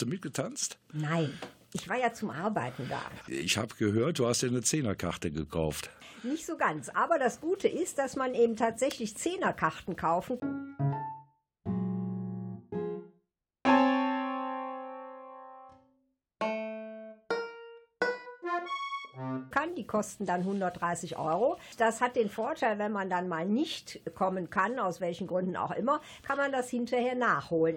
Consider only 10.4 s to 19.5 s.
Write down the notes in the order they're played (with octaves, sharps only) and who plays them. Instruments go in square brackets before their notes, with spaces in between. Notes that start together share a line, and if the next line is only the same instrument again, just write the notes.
[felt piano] C#4
C#3
A5
[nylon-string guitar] A#2 F#3 G#3
F3 G#4
[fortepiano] C4 C#5 G#5 A5
[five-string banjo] A3
A#4
B4
[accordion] F4
C#6
C3